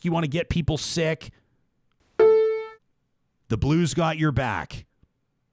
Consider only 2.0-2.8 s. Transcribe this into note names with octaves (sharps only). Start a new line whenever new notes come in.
A4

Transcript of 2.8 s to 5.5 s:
The Blues got your back.